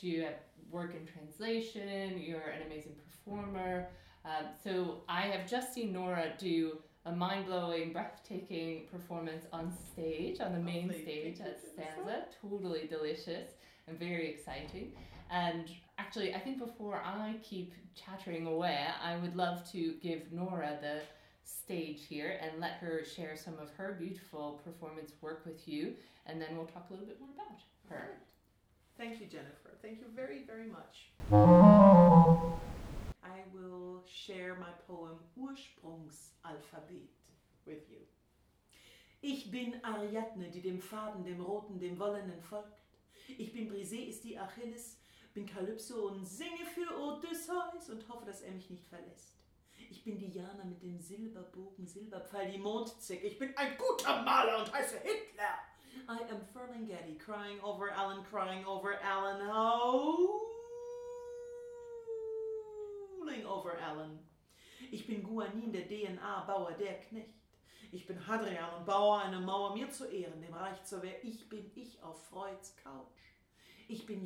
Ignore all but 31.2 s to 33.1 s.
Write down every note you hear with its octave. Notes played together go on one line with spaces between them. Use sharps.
G#2
F3
G#3
G3
F3
E3
E3